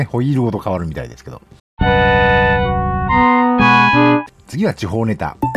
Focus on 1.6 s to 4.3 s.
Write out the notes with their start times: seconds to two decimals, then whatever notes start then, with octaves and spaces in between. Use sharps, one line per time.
1.81 D#1 C2 F#2 B4 D#5 F#5 A5
2.66 F#4
3.09 B3 A#5 C6
3.59 B2 G#3 F#5 G#5 B5 C#6
3.93 B2 D4 G#4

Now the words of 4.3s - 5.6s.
次は地方ネタ。